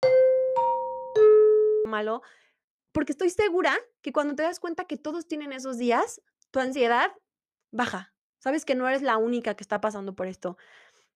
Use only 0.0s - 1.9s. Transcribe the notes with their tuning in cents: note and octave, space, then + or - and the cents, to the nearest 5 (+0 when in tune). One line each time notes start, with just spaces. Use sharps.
C5 -15
A#5 +15
A4 -45